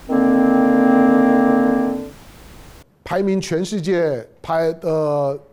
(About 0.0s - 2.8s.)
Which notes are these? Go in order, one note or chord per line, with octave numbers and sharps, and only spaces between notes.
D3 D#3 A#3 C4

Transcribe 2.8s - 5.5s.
排名全世界排呃，